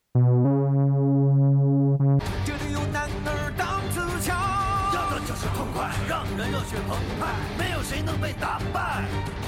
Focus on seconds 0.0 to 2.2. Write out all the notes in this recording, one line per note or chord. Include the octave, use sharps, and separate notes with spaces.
B2
C#3
C#3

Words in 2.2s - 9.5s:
这里有男儿当自强。要的就是痛快，让人热血澎湃。没有谁能被打败，